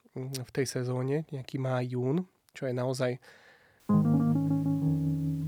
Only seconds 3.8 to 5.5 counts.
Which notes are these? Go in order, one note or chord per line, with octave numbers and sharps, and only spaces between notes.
G#2 D#3 G#3
A#3
C#4
A#3
C#4
C#4
C#4
F2 D#3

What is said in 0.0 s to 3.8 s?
v tej sezóne, nejaký má jún, čo je naozaj